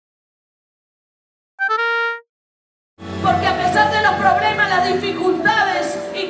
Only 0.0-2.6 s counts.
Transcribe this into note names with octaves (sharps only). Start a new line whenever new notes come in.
G5
A4
A#4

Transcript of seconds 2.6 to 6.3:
Porque a pesar de los problemas, las dificultades